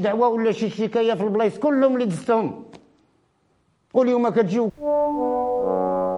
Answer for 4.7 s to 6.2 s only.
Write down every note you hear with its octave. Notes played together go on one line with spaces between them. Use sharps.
D4
B3
F#2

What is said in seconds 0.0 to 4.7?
دعوة ولا شي شكايه في البلايص كلهم اللي دزتهم. واليوم كتجيو